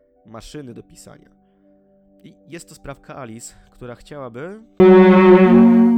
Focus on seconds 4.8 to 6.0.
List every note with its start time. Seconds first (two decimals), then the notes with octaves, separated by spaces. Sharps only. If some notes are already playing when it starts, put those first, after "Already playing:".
Already playing: F#3 G3
5.47 A#3